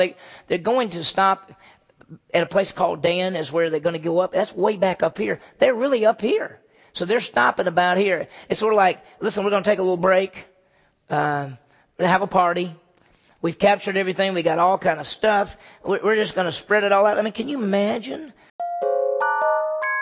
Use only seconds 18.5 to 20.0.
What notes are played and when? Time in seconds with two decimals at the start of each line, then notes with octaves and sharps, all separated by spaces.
18.60 F5
18.82 G#4 C5 C#5
19.20 A5 A#5 D6 F#6
19.42 D#5
19.82 C6 G#6 C#7